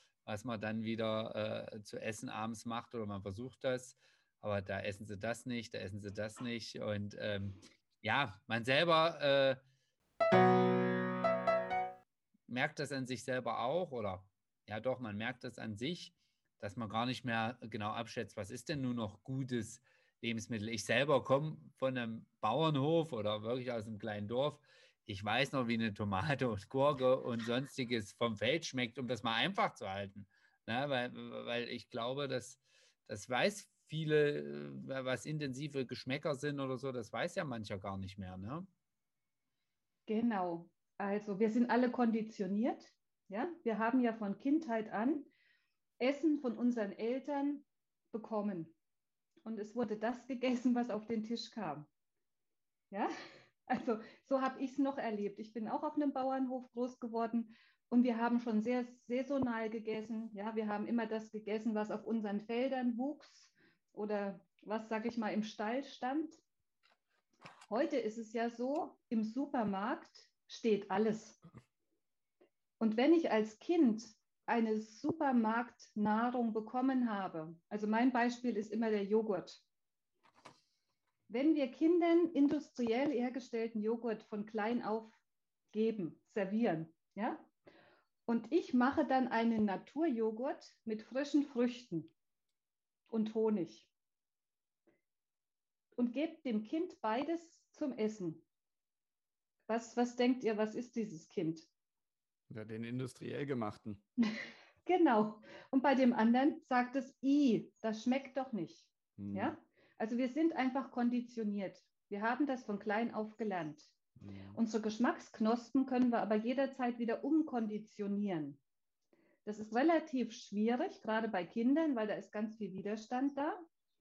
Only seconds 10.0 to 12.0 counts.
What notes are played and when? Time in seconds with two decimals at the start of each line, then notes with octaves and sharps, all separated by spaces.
10.20 E5
10.32 B2 F#3 B3 F#5
11.24 E5
11.47 E5
11.70 F#5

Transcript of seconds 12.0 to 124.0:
merkt das an sich selber auch oder ja doch, man merkt das an sich, dass man gar nicht mehr genau abschätzt, was ist denn nun noch gutes Lebensmittel. Ich selber komme von einem Bauernhof oder wirklich aus einem kleinen Dorf. Ich weiß noch, wie eine Tomate und Gurke und sonstiges vom Feld schmeckt, um das mal einfach zu halten. Na, weil, weil ich glaube, dass das weiß viele, äh, was intensive Geschmäcker sind oder so, das weiß ja mancher gar nicht mehr. Ne? Genau. Also wir sind alle konditioniert. Ja? Wir haben ja von Kindheit an Essen von unseren Eltern bekommen und es wurde das gegessen, was auf den Tisch kam. Ja, also so habe ich es noch erlebt. Ich bin auch auf einem Bauernhof groß geworden und wir haben schon sehr saisonal gegessen. Ja, wir haben immer das gegessen, was auf unseren Feldern wuchs oder was, sage ich mal, im Stall stand. Heute ist es ja so, im Supermarkt steht alles. Und wenn ich als Kind eine Supermarktnahrung bekommen habe, also mein Beispiel ist immer der Joghurt. Wenn wir Kindern industriell hergestellten Joghurt von klein auf geben, servieren, ja, und ich mache dann einen Naturjoghurt mit frischen Früchten und Honig und gebe dem Kind beides zum Essen. Was, was denkt ihr, was ist dieses Kind? Ja, den industriell gemachten. genau. Und bei dem anderen sagt es, i, das schmeckt doch nicht. Hm. Ja? Also wir sind einfach konditioniert. Wir haben das von klein auf gelernt. Hm. Unsere Geschmacksknospen können wir aber jederzeit wieder umkonditionieren. Das ist relativ schwierig, gerade bei Kindern, weil da ist ganz viel Widerstand da.